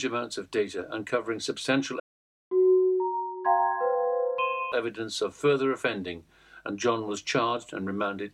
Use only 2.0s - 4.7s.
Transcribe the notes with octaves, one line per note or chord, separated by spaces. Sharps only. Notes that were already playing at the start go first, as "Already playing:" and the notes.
F#4
A#5
F5 G5 A#5 C6 G#6
B4 C5
C6 D#7 E7 G7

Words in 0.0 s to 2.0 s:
amounts of data, uncovering substantial